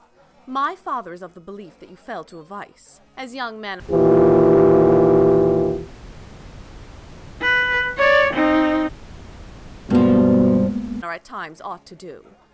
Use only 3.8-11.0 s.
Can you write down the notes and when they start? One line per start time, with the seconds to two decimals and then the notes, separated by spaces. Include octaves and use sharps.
3.91 D#2 A#2 E3 F4 G4
7.42 B4
7.98 C#5 D5
8.33 C4 D#4
9.90 G2 B2 F3 G#3 A#3 B3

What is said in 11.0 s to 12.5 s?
are at times ought to do.